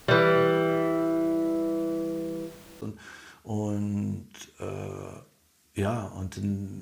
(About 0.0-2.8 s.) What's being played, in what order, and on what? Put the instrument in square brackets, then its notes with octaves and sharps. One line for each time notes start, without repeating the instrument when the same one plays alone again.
[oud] E3 G3